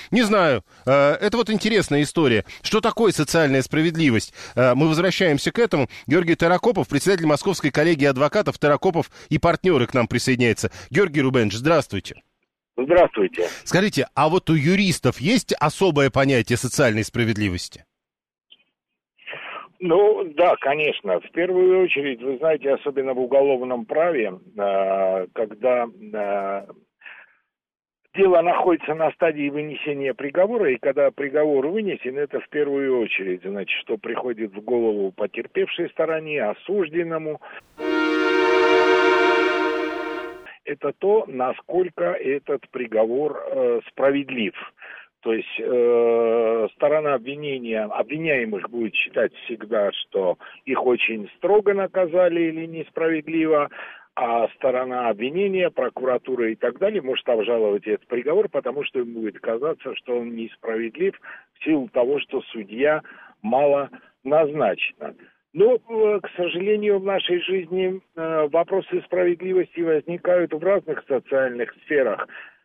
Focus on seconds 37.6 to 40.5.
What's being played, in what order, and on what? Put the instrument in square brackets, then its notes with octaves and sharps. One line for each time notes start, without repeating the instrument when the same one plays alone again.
[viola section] D#4 F4 F#4 A#4